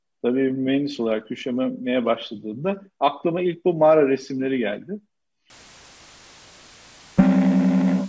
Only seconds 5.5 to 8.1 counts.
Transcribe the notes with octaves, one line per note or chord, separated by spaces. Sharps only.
F#3 G3 C4